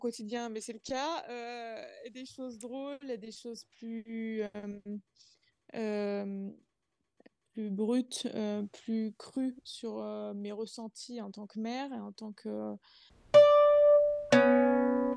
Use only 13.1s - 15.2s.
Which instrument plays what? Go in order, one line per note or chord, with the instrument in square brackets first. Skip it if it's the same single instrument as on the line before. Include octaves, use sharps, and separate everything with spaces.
[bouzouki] D5
B3 C#4